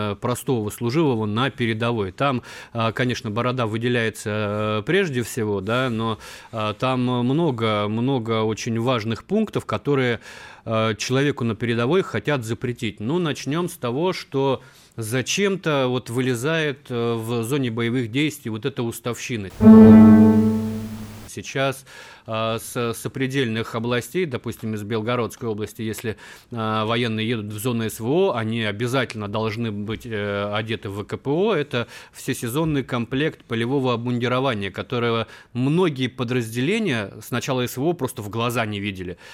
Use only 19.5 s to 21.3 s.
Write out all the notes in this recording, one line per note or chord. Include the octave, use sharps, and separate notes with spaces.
G#2 A3